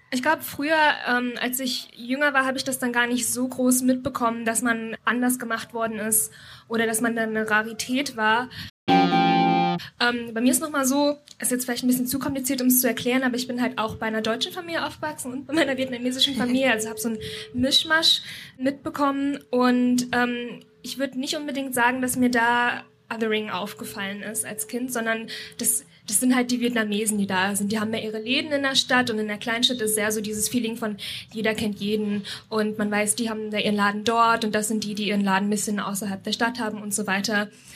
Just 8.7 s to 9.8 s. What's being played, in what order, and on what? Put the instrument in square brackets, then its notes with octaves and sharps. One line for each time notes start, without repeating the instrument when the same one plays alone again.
[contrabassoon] F#2 [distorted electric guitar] F3 [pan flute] G5
[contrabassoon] A1 [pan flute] G5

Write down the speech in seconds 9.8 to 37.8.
Ähm, bei mir ist nochmal so, ist jetzt vielleicht ein bisschen zu kompliziert, um es zu erklären, aber ich bin halt auch bei einer deutschen Familie aufgewachsen und bei meiner vietnamesischen Familie, also habe so einen Mischmasch mitbekommen und ähm, ich würde nicht unbedingt sagen, dass mir da Othering aufgefallen ist als Kind, sondern das, das sind halt die Vietnamesen, die da sind. Die haben ja ihre Läden in der Stadt und in der Kleinstadt ist sehr so dieses Feeling von jeder kennt jeden und man weiß, die haben da ihren Laden dort und das sind die, die ihren Laden ein bisschen außerhalb der Stadt haben und so weiter.